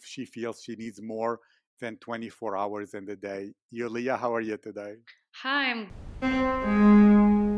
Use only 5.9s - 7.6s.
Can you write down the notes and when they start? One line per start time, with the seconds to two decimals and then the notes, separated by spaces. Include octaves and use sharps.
6.23 C4
6.63 G#3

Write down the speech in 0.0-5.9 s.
she feels she needs more than 24 hours in the day. Yulia, how are you today? Hi, I'm